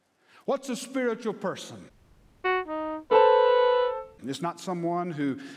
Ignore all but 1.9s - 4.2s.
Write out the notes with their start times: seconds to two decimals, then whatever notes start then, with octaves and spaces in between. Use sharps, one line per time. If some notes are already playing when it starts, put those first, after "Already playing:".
2.44 F#4
2.68 D#4
3.11 A4 B4 C5 A5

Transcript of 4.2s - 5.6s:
It's not someone who